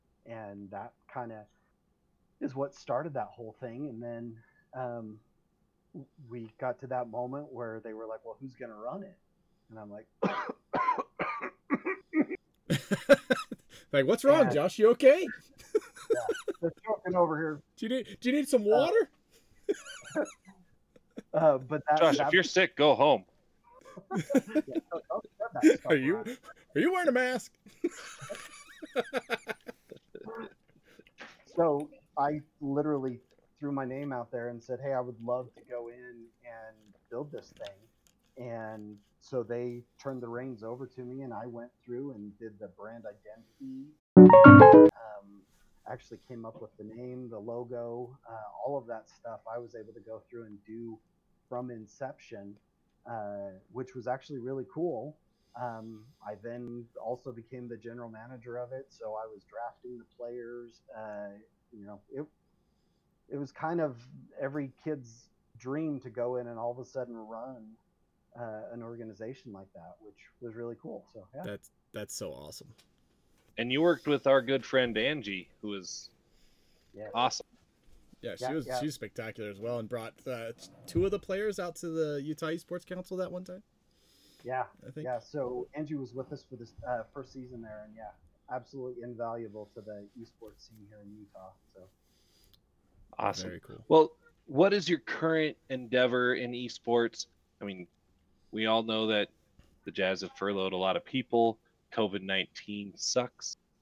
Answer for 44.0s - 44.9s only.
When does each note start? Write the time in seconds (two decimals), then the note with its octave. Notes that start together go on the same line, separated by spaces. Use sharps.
44.17 F#3 D4 F#4
44.30 C#5 A#5
44.44 G#2 B2 C4 D4 C#6 F6
44.60 A4 C5 G#5
44.73 D#4 G#4 B4